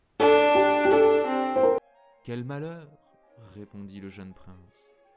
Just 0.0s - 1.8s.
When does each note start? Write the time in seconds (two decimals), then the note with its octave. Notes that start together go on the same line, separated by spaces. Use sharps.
0.20 D4 A4
0.55 G4
0.85 G4
0.91 D4 A4
1.27 C4
1.56 C5
1.63 A#4